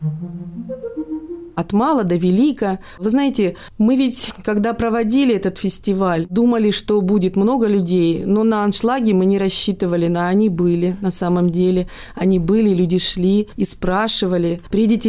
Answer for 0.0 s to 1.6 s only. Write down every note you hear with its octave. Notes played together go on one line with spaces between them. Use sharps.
D#3
F3
F3
A#3
C5
A#4
D#4
D#4
F4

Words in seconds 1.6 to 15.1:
от мала до велика. Вы знаете, мы ведь, когда проводили этот фестиваль, думали, что будет много людей, но на аншлаге мы не рассчитывали, на они были на самом деле. Они были, люди шли и спрашивали, приедете